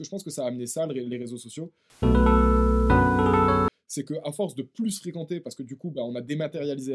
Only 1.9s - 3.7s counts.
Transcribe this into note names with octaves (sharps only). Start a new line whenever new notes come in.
B1 B2 A3 A4
B4
A4
F#2 D3 F#3 B3 B4
A4
G#4
A4
C#5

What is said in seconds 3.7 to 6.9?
c'est que à force de plus fréquenter parce que du coup bah, on a dématérialisé